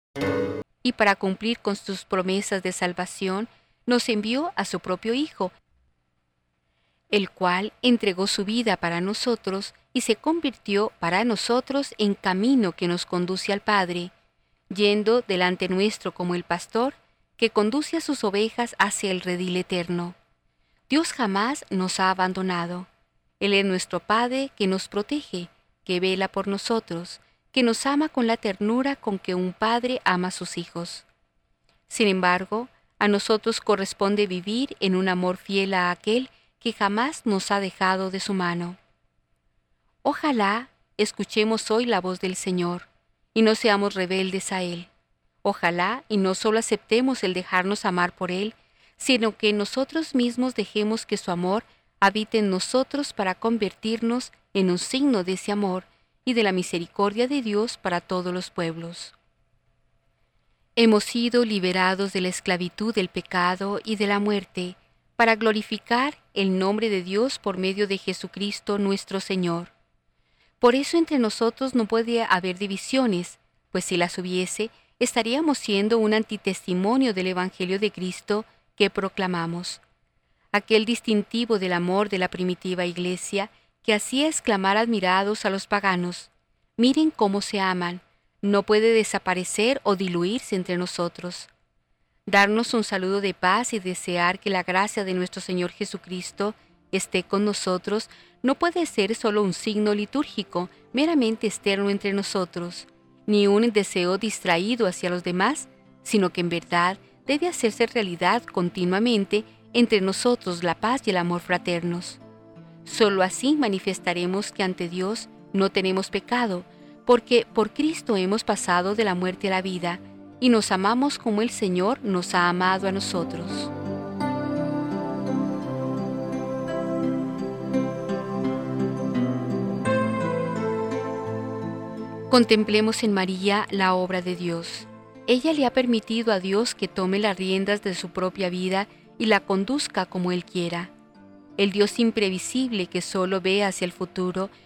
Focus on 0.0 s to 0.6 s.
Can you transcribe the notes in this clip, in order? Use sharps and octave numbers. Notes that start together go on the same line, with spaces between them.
C#3
G2
A2